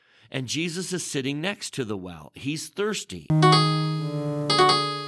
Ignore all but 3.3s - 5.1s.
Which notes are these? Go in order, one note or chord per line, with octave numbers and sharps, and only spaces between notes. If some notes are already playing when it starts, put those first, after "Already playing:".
Already playing: D#3
F#4
G#4
D3
G#4
F#4
G#4